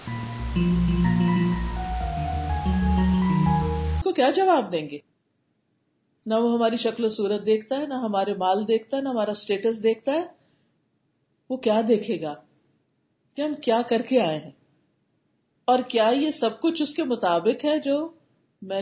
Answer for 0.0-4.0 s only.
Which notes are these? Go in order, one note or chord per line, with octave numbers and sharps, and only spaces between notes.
A#2 B5
A#2
B1
F3
B1
F3
A#2 A#5
F3
B5
F3
A#1 A#5
A#1
F#5
A#1
D#2 F5
D3
F#5
D#2
D2 G#5
F#3
G#5
D2
F#3 A#5
F#3
B5
D#3
D#2 G#5
D#2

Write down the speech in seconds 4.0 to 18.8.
کو کیا جواب دیں گے؟ نہ وہ ہماری شکل و صورت دیکھتا ہے، نہ ہمارے مال دیکھتا ہے، نہ ہمارا اسٹیٹس دیکھتا ہے۔ وہ کیا دیکھے گا؟ کہ ہم کیا کر کے آئے ہیں؟ اور کیا یہ سب کچھ اس کے مطابق ہے جو میں